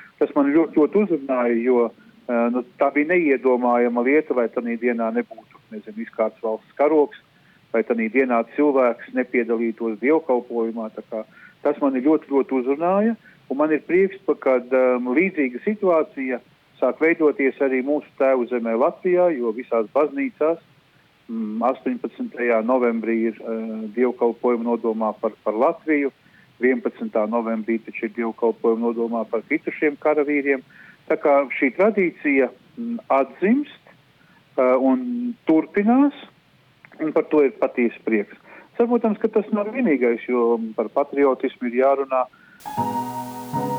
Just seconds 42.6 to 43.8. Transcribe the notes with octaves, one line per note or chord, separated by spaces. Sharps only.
G#5
B2 G#3 B3 A#5
C#3 G#3 B3 A#5